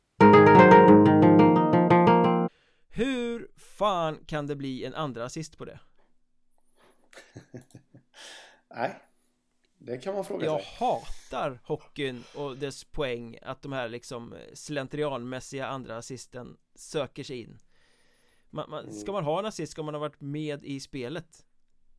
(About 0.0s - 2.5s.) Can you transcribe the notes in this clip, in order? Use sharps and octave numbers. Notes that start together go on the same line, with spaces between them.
G#2 A#4
D#3 G#4
A#4
F#3 C5
G#2 A#4
G#2
D#3
F3
A#3
D#4
F3
F3
A#3
C4